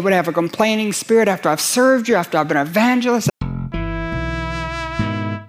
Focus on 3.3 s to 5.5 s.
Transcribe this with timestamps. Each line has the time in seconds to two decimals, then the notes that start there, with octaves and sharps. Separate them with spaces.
3.41 F1
3.74 G1 E3 E4
4.12 B1 D3
4.99 G#2 B2 D#3